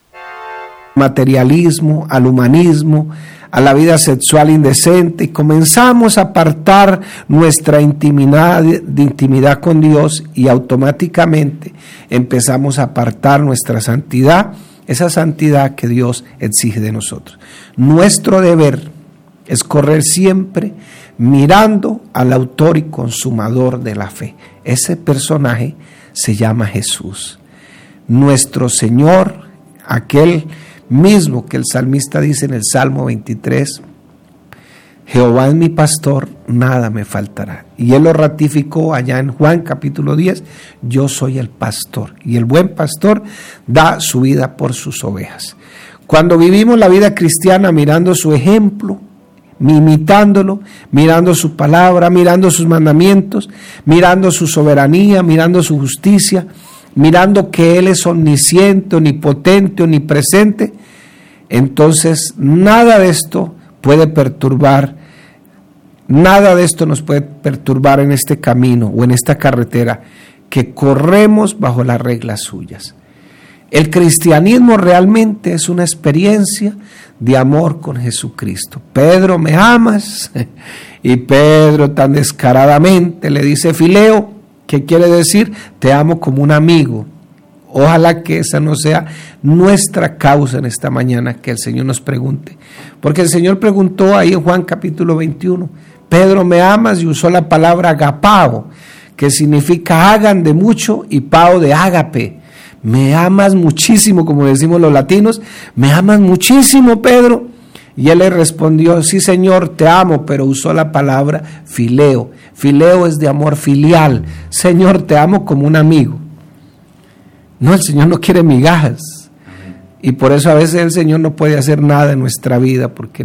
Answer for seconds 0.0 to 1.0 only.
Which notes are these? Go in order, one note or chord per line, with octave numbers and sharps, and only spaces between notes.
F#4 A4 C5 D#5 F5 A5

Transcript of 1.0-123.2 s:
materialismo, al humanismo, a la vida sexual indecente y comenzamos a apartar nuestra intimidad, de intimidad con Dios y automáticamente empezamos a apartar nuestra santidad, esa santidad que Dios exige de nosotros. Nuestro deber es correr siempre mirando al autor y consumador de la fe. Ese personaje se llama Jesús. Nuestro Señor, aquel mismo que el salmista dice en el Salmo 23, Jehová es mi pastor, nada me faltará. Y él lo ratificó allá en Juan capítulo 10, yo soy el pastor. Y el buen pastor da su vida por sus ovejas. Cuando vivimos la vida cristiana mirando su ejemplo, imitándolo, mirando su palabra, mirando sus mandamientos, mirando su soberanía, mirando su justicia, mirando que Él es omnisciente, omnipotente, omnipresente, entonces nada de esto puede perturbar, nada de esto nos puede perturbar en este camino o en esta carretera que corremos bajo las reglas suyas. El cristianismo realmente es una experiencia de amor con Jesucristo. Pedro, ¿me amas? Y Pedro tan descaradamente le dice, Fileo, ¿qué quiere decir? Te amo como un amigo. Ojalá que esa no sea nuestra causa en esta mañana, que el Señor nos pregunte. Porque el Señor preguntó ahí en Juan capítulo 21, Pedro, ¿me amas? Y usó la palabra agapao, que significa hagan de mucho y pao de ágape me amas muchísimo, como decimos los latinos, me amas muchísimo, Pedro. Y él le respondió, sí Señor, te amo, pero usó la palabra fileo. Fileo es de amor filial. Señor, te amo como un amigo. No, el Señor no quiere migajas. Y por eso a veces el Señor no puede hacer nada en nuestra vida porque